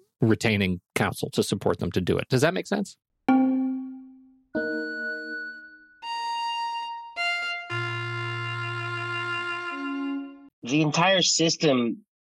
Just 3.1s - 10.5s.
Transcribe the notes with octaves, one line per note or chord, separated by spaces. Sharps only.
C4
A#3 D#4 F#6
A#5
F5
A#2 F4
C#4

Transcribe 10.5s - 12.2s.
The entire system